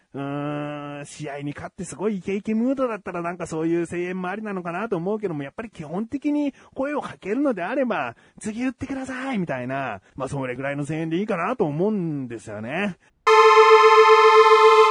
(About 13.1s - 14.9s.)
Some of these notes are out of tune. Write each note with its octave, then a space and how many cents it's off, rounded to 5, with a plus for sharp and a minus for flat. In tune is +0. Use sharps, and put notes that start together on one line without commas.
A4 +0 C6 +0 D#6 +0